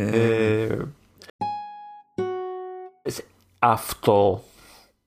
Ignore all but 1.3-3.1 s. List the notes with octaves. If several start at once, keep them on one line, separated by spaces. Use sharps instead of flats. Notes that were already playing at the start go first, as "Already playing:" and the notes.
G#5
F#4